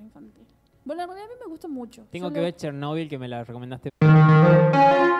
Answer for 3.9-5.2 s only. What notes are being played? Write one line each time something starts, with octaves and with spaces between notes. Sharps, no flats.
D#3
D#3
D#3
F3
C#4
F4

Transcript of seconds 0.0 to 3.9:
infantil. Bueno, en realidad a mí me gusta mucho. Tengo Yo que leo- ver Chernobyl, que me la recomendaste